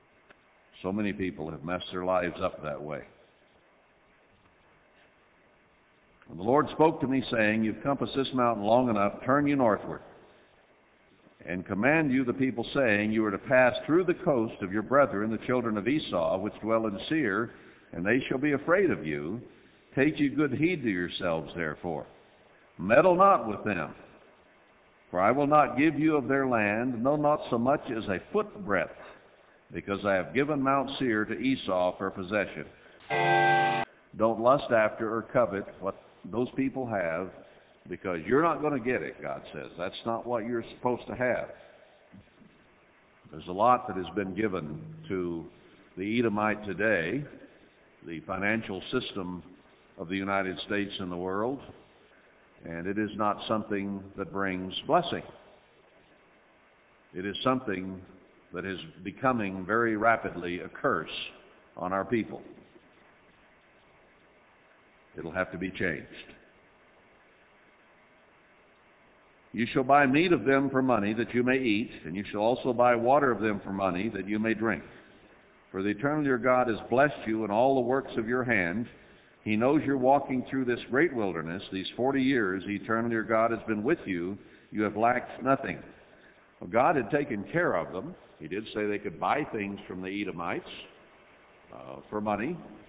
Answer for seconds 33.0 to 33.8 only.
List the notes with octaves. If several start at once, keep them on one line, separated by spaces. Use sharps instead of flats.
B2 D3 F3 F5 G5 A5 B6 C7